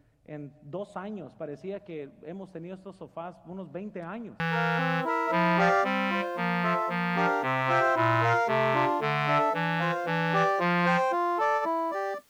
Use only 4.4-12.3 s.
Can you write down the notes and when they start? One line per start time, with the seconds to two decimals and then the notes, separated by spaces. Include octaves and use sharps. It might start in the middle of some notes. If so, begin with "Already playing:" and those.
Already playing: E3
4.52 A#4 F5
4.78 C4
5.04 E4 A#4 E5
5.31 F3 E4
5.57 G4 D5 F5
5.84 G3 C4
6.10 F4 C5
6.36 F3 A#3
6.63 F4 A4 E5
6.89 F3 A#3
7.16 D4 G4 A#4 F5
7.42 C3 C4
7.69 F4 C5 E5 G5
7.95 A#2 E4
8.21 A#4 F5
8.48 C3 A3
8.74 D4 F4
9.00 D3 A3
9.27 D4 A4 E5
9.53 E3 D4
9.79 F4 C5 F5
10.06 E3 D4
10.33 G4 D5
10.59 F3 F4
10.85 C5 G5
11.12 F4
11.38 A4 D5
11.65 E4
11.91 G4 D5